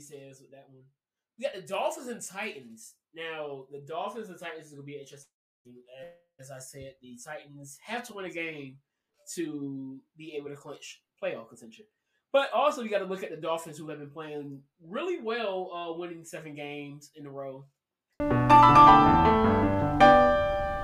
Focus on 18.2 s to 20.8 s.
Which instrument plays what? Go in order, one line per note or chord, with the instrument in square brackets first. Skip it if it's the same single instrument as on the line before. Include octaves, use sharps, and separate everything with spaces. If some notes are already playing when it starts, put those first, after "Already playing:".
Already playing: [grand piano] D4
B2
[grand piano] D4 [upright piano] A5 D6
[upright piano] B5 E6
[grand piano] D3
[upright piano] A5 D6
[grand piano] A3 [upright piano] G5 B5
[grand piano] E2
A3
G2
D4
D3
[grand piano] B3 [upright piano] D5 G5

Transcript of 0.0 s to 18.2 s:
says with that one. We got the Dolphins and Titans. Now, the Dolphins and Titans is gonna be interesting. As I said, the Titans have to win a game to be able to clinch playoff contention. But also, you got to look at the Dolphins, who have been playing really well, uh, winning seven games in a row.